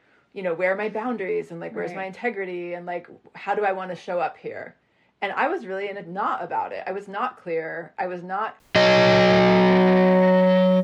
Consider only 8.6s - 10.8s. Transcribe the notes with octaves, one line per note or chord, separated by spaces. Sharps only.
F#3 D#5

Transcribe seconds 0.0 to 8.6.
you know where are my boundaries and like where's Right. my integrity and like how do I want to show up here. And I was really in a knot about it. I was not clear. I was not.